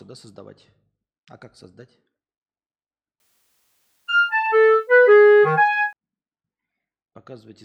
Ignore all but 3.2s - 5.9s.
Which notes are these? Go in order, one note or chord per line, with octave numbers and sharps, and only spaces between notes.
F6
A5
A4
B4
G#4
D#3
G#5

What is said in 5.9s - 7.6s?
Показывайте